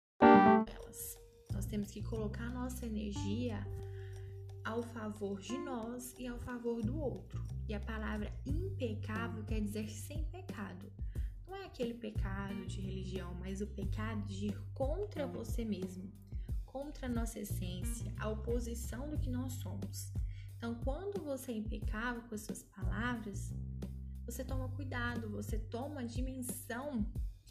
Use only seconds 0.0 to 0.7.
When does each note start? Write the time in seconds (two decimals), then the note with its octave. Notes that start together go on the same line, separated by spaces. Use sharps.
0.22 A#3 D4 G4
0.34 G3
0.46 A3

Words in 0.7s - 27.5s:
elas. Nós temos que colocar nossa energia ao favor de nós e ao favor do outro. E a palavra impecável quer dizer sem pecado. Não é aquele pecado de religião, mas o pecado de ir contra você mesmo contra a nossa essência, a oposição do que nós somos. Então, quando você é impecável com as suas palavras, você toma cuidado, você toma a dimensão